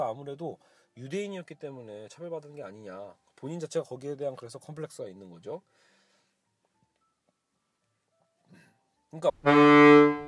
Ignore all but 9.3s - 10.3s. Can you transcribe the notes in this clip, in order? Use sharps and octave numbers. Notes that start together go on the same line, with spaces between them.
D3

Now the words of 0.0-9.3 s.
아무래도 유대인이었기 때문에 차별받은 게 아니냐. 본인 자체가 거기에 대한 그래서 컴플렉스가 있는 거죠. 그러니까